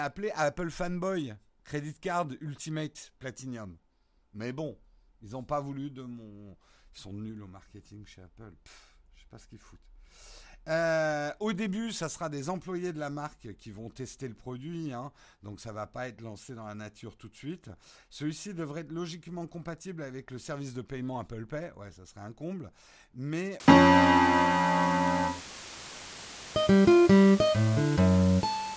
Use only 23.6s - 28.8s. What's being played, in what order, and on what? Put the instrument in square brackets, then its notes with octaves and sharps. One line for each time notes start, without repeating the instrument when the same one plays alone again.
[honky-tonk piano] F2 C#4
[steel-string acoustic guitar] D#5
G3
F4
G3
D#5
A2
D3
F#2
A5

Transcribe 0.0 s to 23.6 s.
appelé Apple Fanboy Credit Card Ultimate Platinum. Mais bon, ils n'ont pas voulu de mon. Ils sont nuls au marketing chez Apple. Je sais pas ce qu'ils foutent. Euh, au début, ça sera des employés de la marque qui vont tester le produit, hein, donc ça va pas être lancé dans la nature tout de suite. Celui-ci devrait être logiquement compatible avec le service de paiement Apple Pay, ouais, ça serait un comble, mais